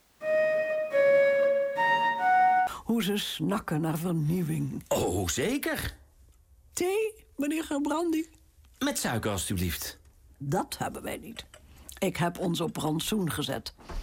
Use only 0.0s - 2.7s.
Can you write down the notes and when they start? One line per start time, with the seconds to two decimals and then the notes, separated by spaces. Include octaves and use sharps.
0.23 D#5
0.93 C#5
1.77 A#5
2.20 F#5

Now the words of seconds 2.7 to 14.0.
Hoe ze snakken naar vernieuwing. Oh, zeker. Thee, meneer Gerbrandi? Met suiker, alstublieft. Dat hebben wij niet. Ik heb ons op rantsoen gezet.